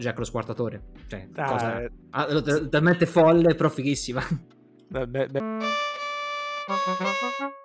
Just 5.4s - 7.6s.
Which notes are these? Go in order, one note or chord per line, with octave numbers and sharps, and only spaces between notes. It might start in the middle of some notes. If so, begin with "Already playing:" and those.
Already playing: A3
D5
D5
G3 C#5
F#3
F#3
G3 C#5
B3
C#4